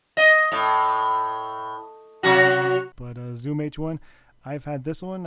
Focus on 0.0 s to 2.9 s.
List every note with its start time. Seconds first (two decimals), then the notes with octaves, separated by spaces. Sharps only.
0.17 D#5
0.52 A2
2.23 C3 F#3 F#4